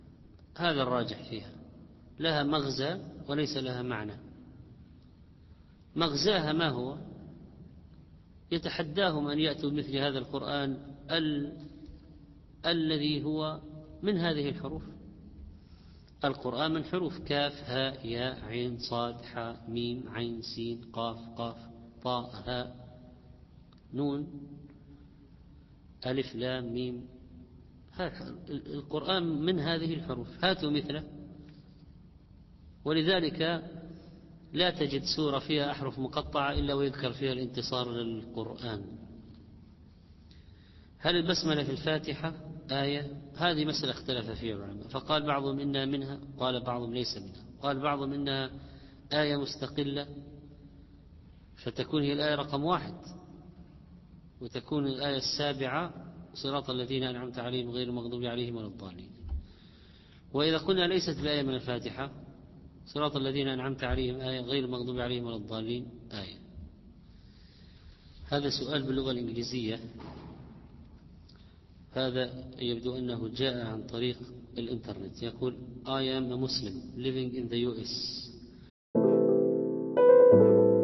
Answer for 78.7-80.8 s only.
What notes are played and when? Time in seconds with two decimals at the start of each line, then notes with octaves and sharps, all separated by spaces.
78.95 C3 E3 A3 C4 B4
79.04 G4
79.12 A4
79.29 G4
79.97 B4
80.09 C5
80.20 B4
80.31 A2 G3 C4 B4
80.40 A4
80.49 G4
80.58 A4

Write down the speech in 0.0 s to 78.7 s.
هذا الراجح فيها. لها مغزى وليس لها معنى. مغزاها ما هو؟ يتحداهم أن يأتوا مثل هذا القرآن ال... الذي هو من هذه الحروف. القرآن من حروف كاف هاء ياء عين صاد حاء ميم عين سين قاف قاف طاء هاء نون ألف لام ميم. القرآن من هذه الحروف. هاتوا مثله. ولذلك لا تجد سورة فيها أحرف مقطعة إلا ويذكر فيها الانتصار للقرآن. هل البسملة في الفاتحة آية؟ هذه مسألة اختلف فيها العلماء. فقال بعضهم إنها منها قال بعضهم ليس منها. قال بعضهم إنها آية مستقلة فتكون هي الآية رقم واحد وتكون الآية السابعة صراط الذين أنعمت عليهم غير المغضوب عليهم ولا الضالين. وإذا قلنا ليست بآية من الفاتحة صراط الذين أنعمت عليهم آية غير المغضوب عليهم ولا الضالين آية هذا سؤال باللغة الإنجليزية هذا يبدو أنه جاء عن طريق الإنترنت يقول I am a Muslim living in the US